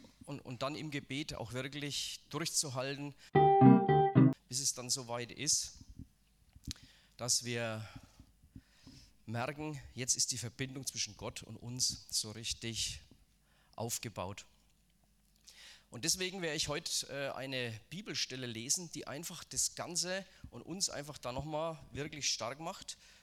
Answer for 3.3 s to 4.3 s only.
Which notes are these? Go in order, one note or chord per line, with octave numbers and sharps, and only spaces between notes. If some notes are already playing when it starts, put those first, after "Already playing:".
D2 G4
C3 D#3 G3 A#3
D2 G4
C3 D#3 G3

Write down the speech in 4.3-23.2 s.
bis es dann soweit ist, dass wir merken, jetzt ist die Verbindung zwischen Gott und uns so richtig aufgebaut. Und deswegen werde ich heute äh, eine Bibelstelle lesen, die einfach das Ganze und uns einfach da nochmal wirklich stark macht.